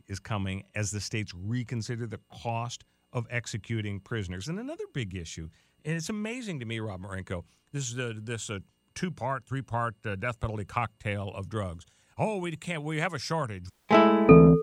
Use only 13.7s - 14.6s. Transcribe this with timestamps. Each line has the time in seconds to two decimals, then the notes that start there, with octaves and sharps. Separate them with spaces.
13.91 G#3 A3 E4
14.29 D2 E3 C4 A4